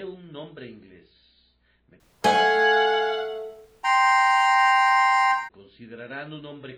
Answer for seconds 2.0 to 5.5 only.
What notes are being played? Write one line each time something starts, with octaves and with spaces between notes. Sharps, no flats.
A3 F5 F#5 G#5
G5 A#5 C6